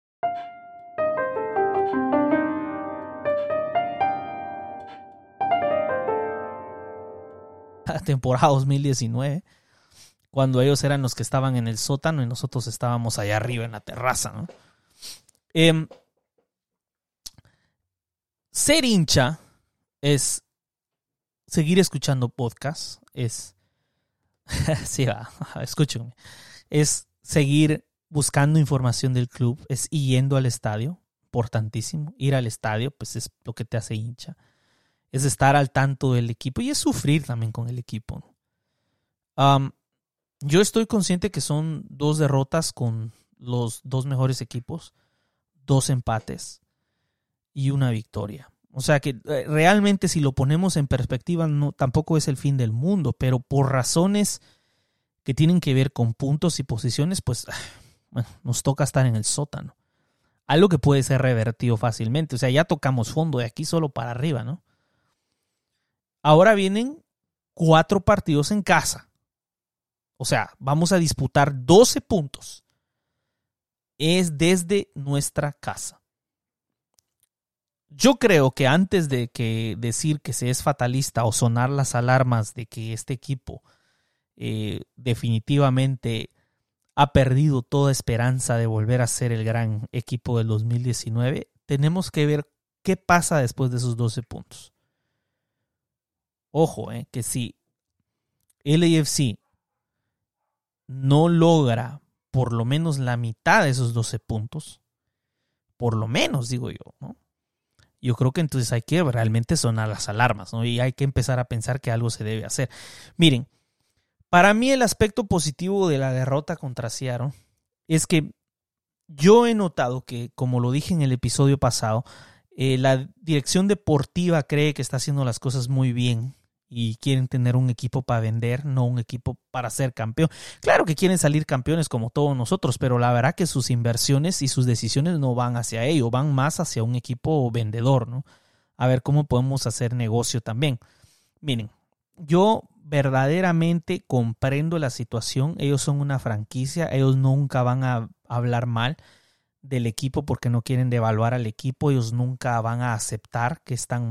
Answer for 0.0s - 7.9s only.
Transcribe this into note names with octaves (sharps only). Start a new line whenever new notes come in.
F5
D#5
C5
A4
G4
G4
C4
D4
D#4
D5
D#5
F5
G5
G5
F5
D5
D#5
C5
A4